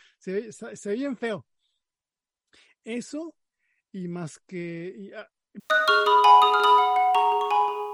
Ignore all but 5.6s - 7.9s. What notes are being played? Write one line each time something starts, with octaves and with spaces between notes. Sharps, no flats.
D#5 D#6 F#6
G#4 C#6 F6
G#4 B5 D#6
F#5 G#5 B5
G#4 D#6
F6
G#4 B5 D#6
F#5
F#5
G#4 A#5 C#6
G#4
C#6
G#4 G#5 B5
G#4